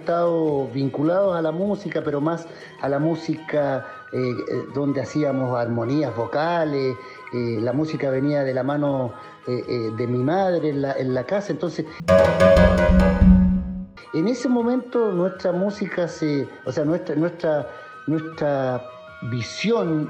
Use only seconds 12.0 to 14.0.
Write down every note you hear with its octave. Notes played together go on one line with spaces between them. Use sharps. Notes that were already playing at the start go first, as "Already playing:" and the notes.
Already playing: E3
F#2
E2
F2
F#2
F2 F#3
F2
F#3
E2
F#3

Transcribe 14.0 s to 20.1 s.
en ese momento nuestra música se, o sea, nuestra, nuestra, nuestra visión